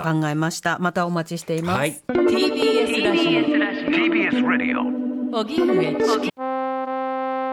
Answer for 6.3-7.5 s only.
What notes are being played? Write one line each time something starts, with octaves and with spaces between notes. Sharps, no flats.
C4
C4